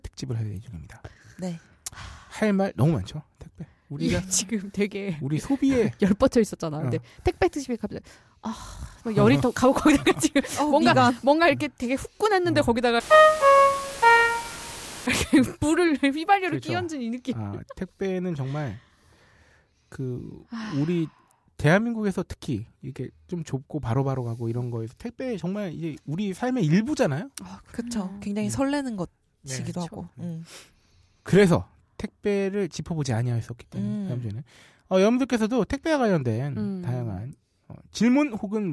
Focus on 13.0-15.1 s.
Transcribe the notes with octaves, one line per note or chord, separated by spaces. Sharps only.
D#5
C#5
A#4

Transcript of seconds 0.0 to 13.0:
특집을 할 예정입니다. 네. 할말 너무 많죠. 택배 우리가 지금 되게 우리 소비에 열 뻗쳐 있었잖아. 근데 어. 택배 특집에 갑자기 아, 막 열이 더 가고 거기다가 지금 어, 뭔가 미간. 뭔가 이렇게 되게 후끈했는데 어. 거기다가